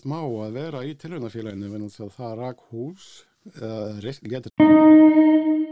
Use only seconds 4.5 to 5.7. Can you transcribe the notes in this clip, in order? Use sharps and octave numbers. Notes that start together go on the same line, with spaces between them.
D#4